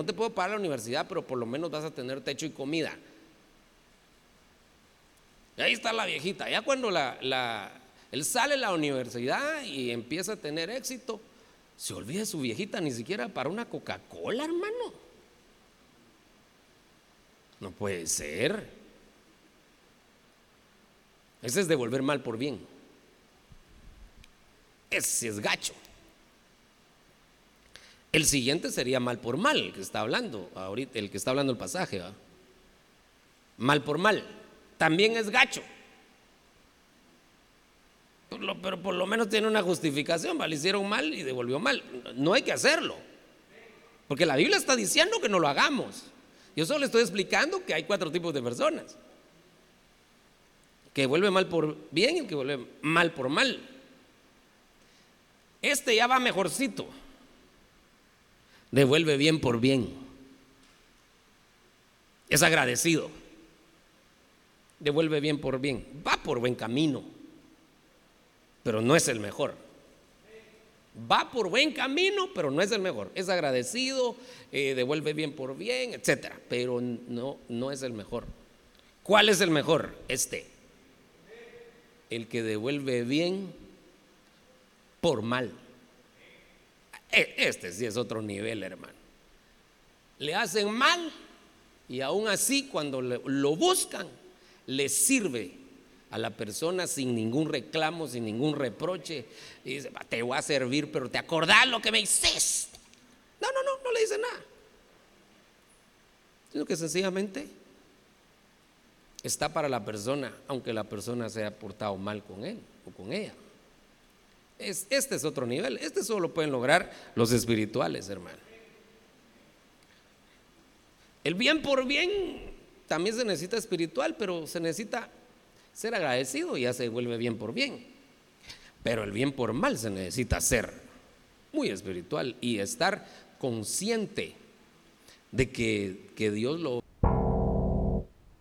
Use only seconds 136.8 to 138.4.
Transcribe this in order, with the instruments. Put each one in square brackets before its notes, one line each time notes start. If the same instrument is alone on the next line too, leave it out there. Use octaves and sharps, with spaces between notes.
[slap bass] E1 C2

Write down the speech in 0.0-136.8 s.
te puedo pagar la universidad, pero por lo menos vas a tener techo y comida. Y ahí está la viejita. Ya cuando la, él sale de la universidad y empieza a tener éxito, se olvida su viejita ni siquiera para una Coca-Cola, hermano. No puede ser. Ese es devolver mal por bien. Ese es gacho. El siguiente sería mal por mal, que está hablando ahorita, el que está hablando el pasaje. Mal por mal. También es gacho. Pero por lo menos tiene una justificación. Le hicieron mal y devolvió mal. No hay que hacerlo. Porque la Biblia está diciendo que no lo hagamos. Yo solo estoy explicando que hay cuatro tipos de personas. Que vuelve mal por bien y que vuelve mal por mal. Este ya va mejorcito. Devuelve bien por bien. Es agradecido. Devuelve bien por bien. Va por buen camino. Pero no es el mejor. Va por buen camino, pero no es el mejor. Es agradecido, eh, devuelve bien por bien, etcétera. Pero no, no es el mejor. ¿Cuál es el mejor? Este. El que devuelve bien por mal. E, este sí es otro nivel, hermano. Le hacen mal y aún así cuando lo buscan, le sirve a la persona sin ningún reclamo, sin ningún reproche. Y dice, te voy a servir, pero te acordás lo que me hiciste. No, no, no, no le dice nada. Sino que sencillamente está para la persona, aunque la persona se haya portado mal con él o con ella este es otro nivel. Este solo lo pueden lograr los espirituales, hermano. El bien por bien también se necesita espiritual, pero se necesita ser agradecido y ya se vuelve bien por bien. Pero el bien por mal se necesita hacer. muy espiritual y estar consciente de que, que Dios lo